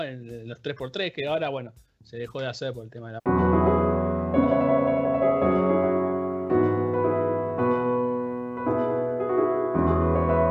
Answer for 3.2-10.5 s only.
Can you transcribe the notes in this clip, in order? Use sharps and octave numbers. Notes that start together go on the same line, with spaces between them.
E2 B2 F#3 C#4 F#4 B4
F#4 B4
E4 G#4
G#4 C#5
C#3 G#3 B3 C#5
E5
C#5
E5
C#5
E5
C#5
E5
C#5
E5
G#4 C#5
F#2 F#3 C#4 G#4 C#5
E4 G#4
F#4
G#2 E3 B3 F#4
B4
E4 G#4
B2 B3 F#4 B4
B4
B2 B3 E4 G#4
G#4
F#4
E4 G#4
E2 E3 G#3 C#4 F#4
G#4
B4
C#5
B4 E5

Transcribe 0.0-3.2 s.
En, los 3x3, que ahora, bueno, se dejó de hacer por el tema de la